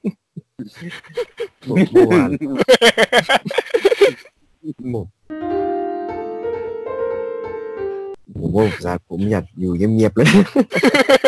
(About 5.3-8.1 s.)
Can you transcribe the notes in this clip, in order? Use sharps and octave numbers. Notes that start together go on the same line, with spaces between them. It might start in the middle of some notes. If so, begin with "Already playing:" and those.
Already playing: D#4
F4
G4
F4
A4
A#4
A4
A#4
C5
A#4
A4
A4
G4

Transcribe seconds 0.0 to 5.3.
เมื่อวานผม